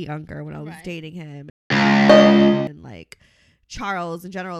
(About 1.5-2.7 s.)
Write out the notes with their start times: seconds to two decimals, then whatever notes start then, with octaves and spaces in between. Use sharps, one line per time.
1.71 C#2
2.09 D#5